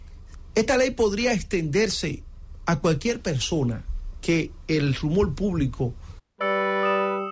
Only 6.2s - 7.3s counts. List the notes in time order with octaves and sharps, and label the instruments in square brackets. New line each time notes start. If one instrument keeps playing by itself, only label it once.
[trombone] G3 [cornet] B4 [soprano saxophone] D5 [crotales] E6 C#7
[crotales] D#6 E7